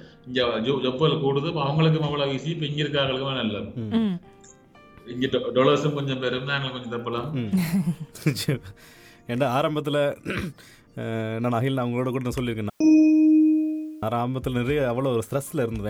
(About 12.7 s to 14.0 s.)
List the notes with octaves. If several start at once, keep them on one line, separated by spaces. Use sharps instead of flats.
D#4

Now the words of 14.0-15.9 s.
நான் ஆரம்பத்தில் நிறைய அவ்வளோ ஒரு ஸ்ட்ரெஸ்ஸில் இருந்தது.